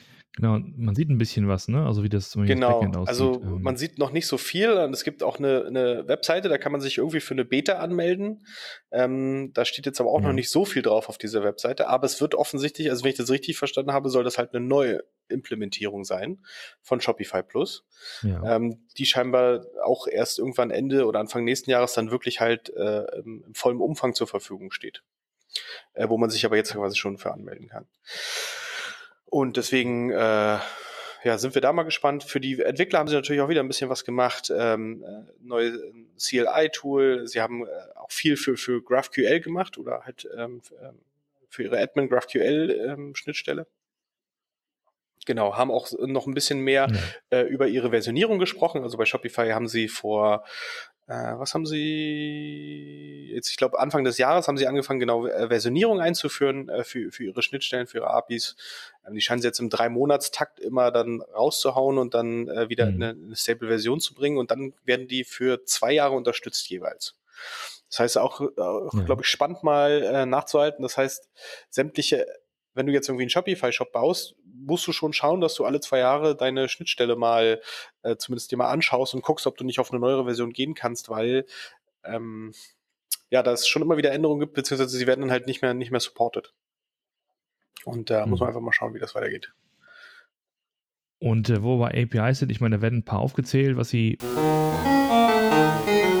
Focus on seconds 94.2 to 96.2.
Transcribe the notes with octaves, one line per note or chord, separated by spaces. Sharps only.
B2
D#3
E2
C#4
A#3
A3
D#3
A2
G#3
F#3